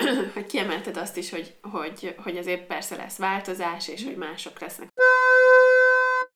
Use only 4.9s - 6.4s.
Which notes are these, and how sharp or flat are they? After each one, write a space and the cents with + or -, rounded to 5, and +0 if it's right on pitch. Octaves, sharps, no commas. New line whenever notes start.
C5 -45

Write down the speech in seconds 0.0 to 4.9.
hogy kiemelted azt is, hogy, hogy, hogy azért persze lesz változás, és hogy mások lesznek